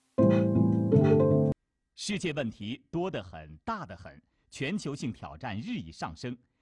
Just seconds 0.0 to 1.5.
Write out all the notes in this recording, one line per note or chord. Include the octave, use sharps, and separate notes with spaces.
A2 E3 G3 C5
A2 E3 G3
G2 D3 A3 A4
G4
A4
C5
D3 A3